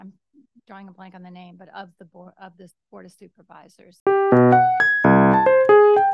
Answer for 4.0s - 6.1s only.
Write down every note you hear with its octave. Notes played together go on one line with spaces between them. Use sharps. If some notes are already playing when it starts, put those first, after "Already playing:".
G4
B2
F#5
G#6
C2
A5
C5
G#4
G5